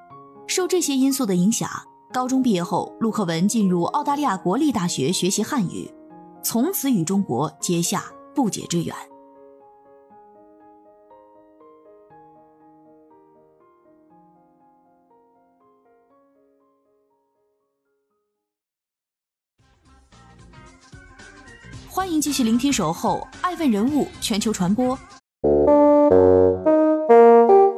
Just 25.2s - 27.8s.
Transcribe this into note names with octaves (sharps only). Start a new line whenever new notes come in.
D2
D4
F#2
D#4
A#3
G4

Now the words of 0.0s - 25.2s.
受这些因素的影响，高中毕业后，陆克文进入澳大利亚国立大学学习汉语，从此与中国结下不解之缘。欢迎继续聆听《守候爱问人物全球传播》，